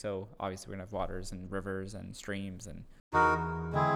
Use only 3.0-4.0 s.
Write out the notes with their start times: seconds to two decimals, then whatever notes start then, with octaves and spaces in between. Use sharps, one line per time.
3.12 E2 E3 D#4 F#4 A#4
3.73 D3 G#3 C4 E4 G#4